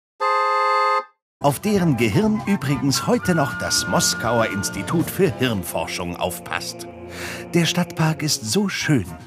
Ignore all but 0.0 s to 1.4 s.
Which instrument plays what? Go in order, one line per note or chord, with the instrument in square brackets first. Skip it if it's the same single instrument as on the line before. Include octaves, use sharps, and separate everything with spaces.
[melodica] G#4 C5 A5